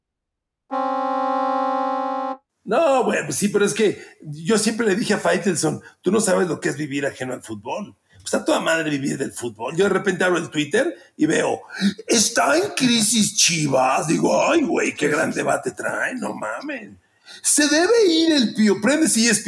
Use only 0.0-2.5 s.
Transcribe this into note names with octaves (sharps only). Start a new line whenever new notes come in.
C4 C#4